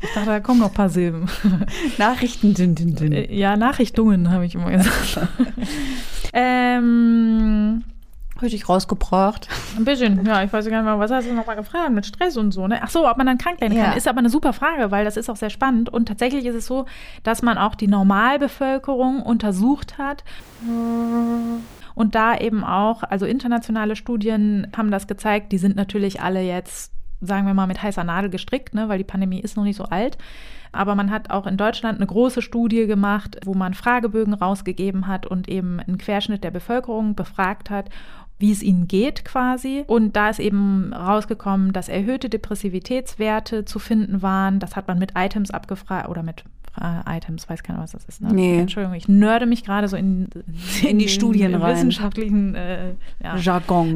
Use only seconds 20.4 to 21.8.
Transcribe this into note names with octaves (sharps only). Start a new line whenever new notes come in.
A#3